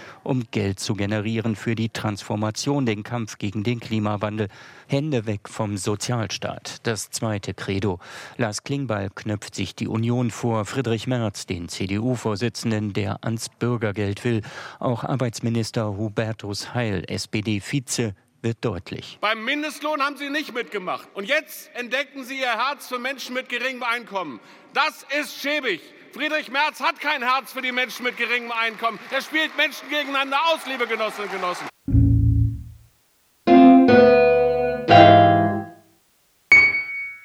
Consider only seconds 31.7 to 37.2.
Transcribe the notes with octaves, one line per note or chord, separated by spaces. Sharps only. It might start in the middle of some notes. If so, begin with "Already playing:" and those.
D#1 A1 C#4
C4 F4
D2 B3
G#2 E3 G#3 G4 F5 G5
C#7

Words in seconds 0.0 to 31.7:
um Geld zu generieren für die Transformation, den Kampf gegen den Klimawandel. Hände weg vom Sozialstaat. Das zweite Credo. Lars Klingbeil knöpft sich die Union vor. Friedrich Merz, den CDU-Vorsitzenden, der ans Bürgergeld will. Auch Arbeitsminister Hubertus Heil, SPD-Vize, wird deutlich. Beim Mindestlohn haben Sie nicht mitgemacht. Und jetzt entdecken Sie Ihr Herz für Menschen mit geringem Einkommen. Das ist schäbig. Friedrich Merz hat kein Herz für die Menschen mit geringem Einkommen. Er spielt Menschen gegeneinander aus, liebe Genossinnen und Genossen.